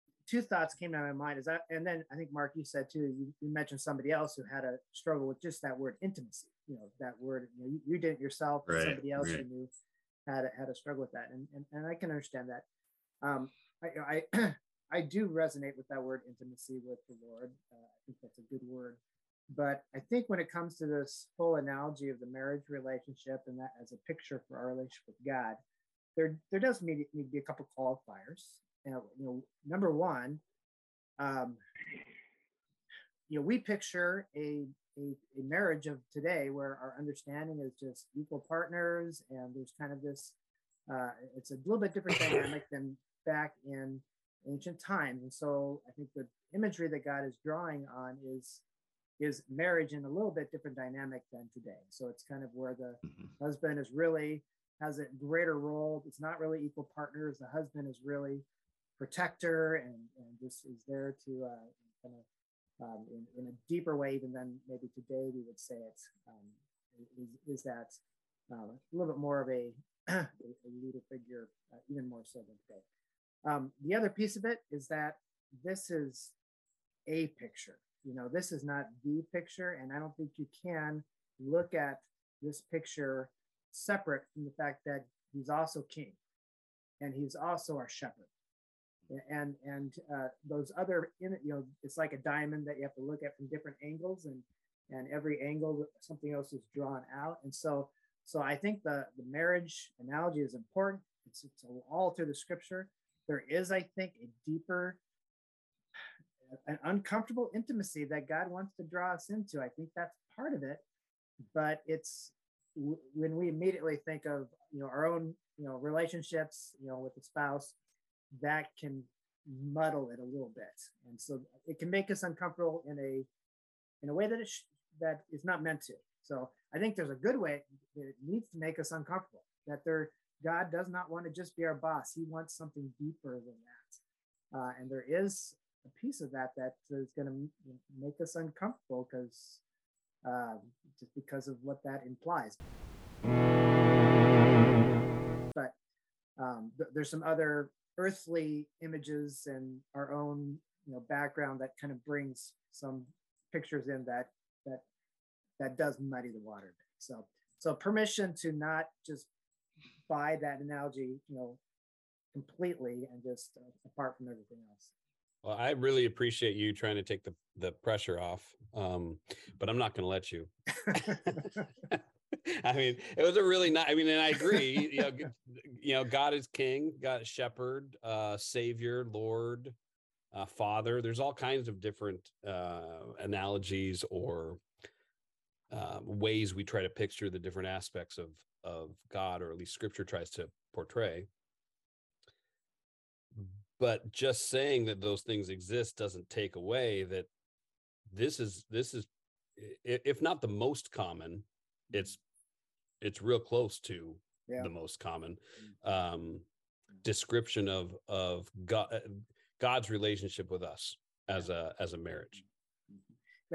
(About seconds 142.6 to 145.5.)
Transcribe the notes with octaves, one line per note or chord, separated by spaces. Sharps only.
B2 D3 E3